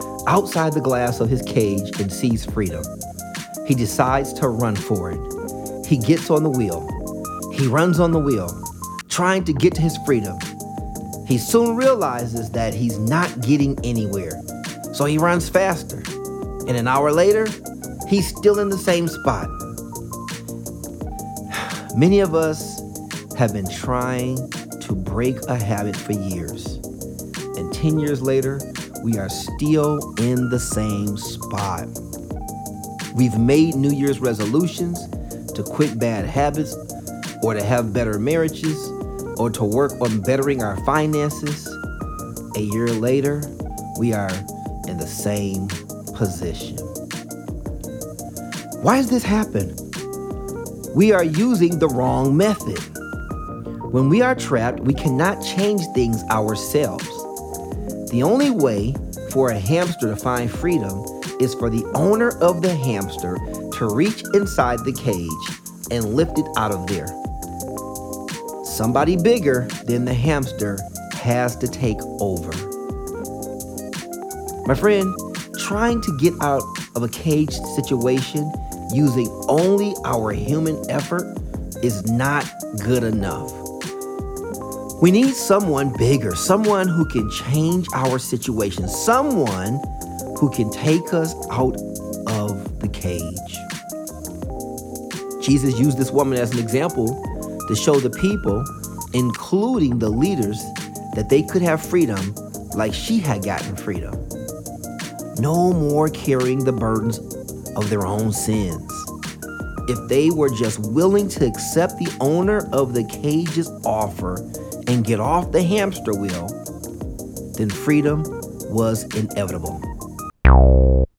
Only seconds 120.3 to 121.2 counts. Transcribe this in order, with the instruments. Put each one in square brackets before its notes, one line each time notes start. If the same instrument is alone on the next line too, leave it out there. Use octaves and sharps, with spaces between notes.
[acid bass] C2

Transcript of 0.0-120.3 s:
outside the glass of his cage and sees freedom. He decides to run for it. He gets on the wheel. He runs on the wheel, trying to get to his freedom. He soon realizes that he's not getting anywhere, so he runs faster. And an hour later, he's still in the same spot. Many of us have been trying to break a habit for years. And 10 years later, we are still in the same spot. We've made New Year's resolutions to quit bad habits or to have better marriages or to work on bettering our finances. A year later, we are in the same position. Why does this happen? We are using the wrong method. When we are trapped, we cannot change things ourselves. The only way for a hamster to find freedom is for the owner of the hamster to reach inside the cage and lift it out of there. Somebody bigger than the hamster has to take over. My friend, trying to get out of a caged situation using only our human effort is not good enough. We need someone bigger, someone who can change our situation, someone who can take us out of the cage. Jesus used this woman as an example to show the people, including the leaders, that they could have freedom like she had gotten freedom. No more carrying the burdens of their own sins. If they were just willing to accept the owner of the cage's offer and get off the hamster wheel, then freedom was inevitable.